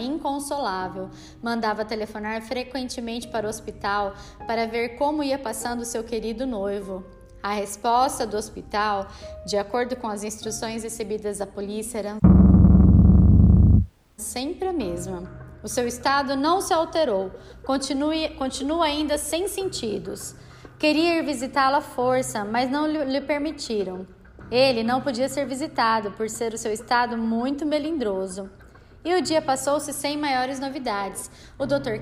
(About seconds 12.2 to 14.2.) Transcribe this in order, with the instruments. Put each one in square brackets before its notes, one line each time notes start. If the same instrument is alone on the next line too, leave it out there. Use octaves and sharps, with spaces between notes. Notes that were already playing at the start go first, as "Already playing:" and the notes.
[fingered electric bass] G1 C#2 F#3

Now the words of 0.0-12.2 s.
inconsolável. Mandava telefonar frequentemente para o hospital para ver como ia passando seu querido noivo. A resposta do hospital, de acordo com as instruções recebidas da polícia, era